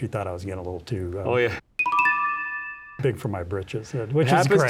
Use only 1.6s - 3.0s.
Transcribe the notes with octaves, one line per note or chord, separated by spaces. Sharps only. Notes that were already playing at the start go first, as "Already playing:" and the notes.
D#7
B5
D6
E7
A6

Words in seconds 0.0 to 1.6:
she thought I was getting a little too uh, Oh, yeah.